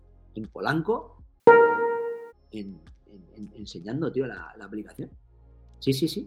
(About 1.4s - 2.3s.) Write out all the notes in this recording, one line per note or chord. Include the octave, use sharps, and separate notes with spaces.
A#4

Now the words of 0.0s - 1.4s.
en Polanco,